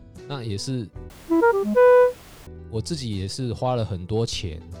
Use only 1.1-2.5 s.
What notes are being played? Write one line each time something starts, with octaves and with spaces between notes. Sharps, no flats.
E4
A#4
G4
G#3
B4